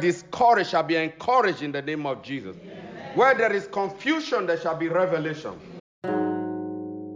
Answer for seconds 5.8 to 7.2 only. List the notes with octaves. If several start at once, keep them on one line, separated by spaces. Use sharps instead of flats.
G#2 F#3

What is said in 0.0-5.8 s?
is discouraged shall be encouraged in the name of Jesus. Amen. Where there is confusion, there shall be revelation.